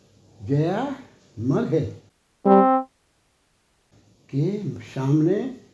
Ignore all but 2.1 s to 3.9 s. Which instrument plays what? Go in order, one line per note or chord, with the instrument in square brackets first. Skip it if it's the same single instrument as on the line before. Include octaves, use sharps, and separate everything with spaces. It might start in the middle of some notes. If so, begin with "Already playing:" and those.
[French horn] G3 [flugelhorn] C4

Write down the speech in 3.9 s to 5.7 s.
के सामने